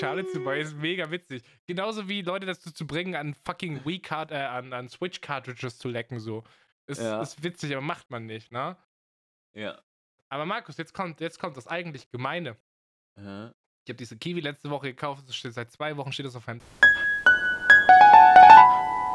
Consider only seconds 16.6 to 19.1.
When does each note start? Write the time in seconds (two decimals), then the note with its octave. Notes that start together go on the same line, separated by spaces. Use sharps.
16.83 G#6
17.26 F#6
17.70 G#6
17.89 F#5
18.01 G#5
18.13 A5
18.36 F#5
18.43 G#5
18.50 A5
18.57 B5